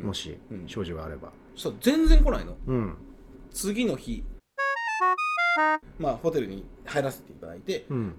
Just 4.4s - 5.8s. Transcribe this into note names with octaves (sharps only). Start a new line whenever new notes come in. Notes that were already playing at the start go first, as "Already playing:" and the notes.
C#5
A#5
A5
F#4
D#6
F5
D#4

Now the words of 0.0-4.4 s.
もしうん。症状があれば。そしたら全然来ないの。うん。次の日